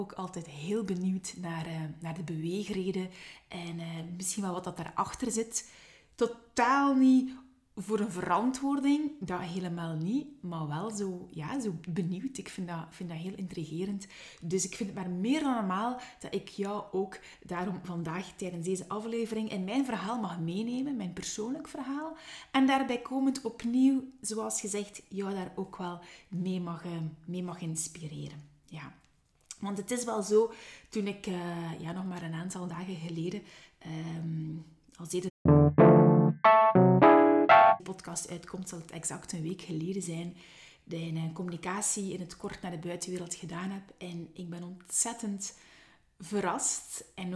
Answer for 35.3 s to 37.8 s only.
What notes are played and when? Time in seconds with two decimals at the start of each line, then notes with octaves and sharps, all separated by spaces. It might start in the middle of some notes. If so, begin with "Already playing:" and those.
35.45 E2 D3
35.78 D3 E3 F3 A3
36.44 E5 A5 C#6
36.75 C3 F#3
37.02 D4 E4 G#4
37.49 E5 F5 G5 A5 C#6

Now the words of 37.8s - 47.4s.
podcast uitkomt, zal het exact een week geleden zijn dat ik een communicatie in het kort naar de buitenwereld gedaan heb. En ik ben ontzettend verrast en